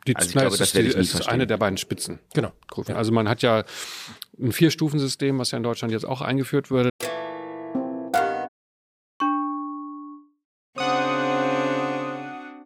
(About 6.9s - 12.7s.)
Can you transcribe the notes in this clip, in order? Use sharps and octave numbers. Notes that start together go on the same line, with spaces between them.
A#2 E3 A3
C4
G2 D#3 B3 F5 F#5
D4 C#6
C#3 C4 D4 F#4 C5 F#5 D#6